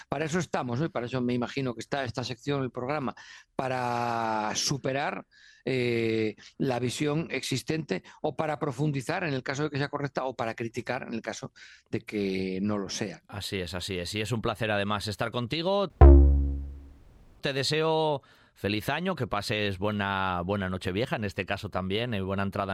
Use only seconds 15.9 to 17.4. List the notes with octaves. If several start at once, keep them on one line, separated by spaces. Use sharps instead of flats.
C#2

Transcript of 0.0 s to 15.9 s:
Para eso estamos, ¿no? y para eso me imagino que está esta sección del programa, para superar eh, la visión existente o para profundizar en el caso de que sea correcta o para criticar en el caso de que no lo sea. Así es, así es. Y es un placer además estar contigo.